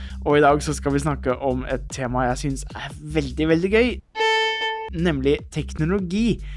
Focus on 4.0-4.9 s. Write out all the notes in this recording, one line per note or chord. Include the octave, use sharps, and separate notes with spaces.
A4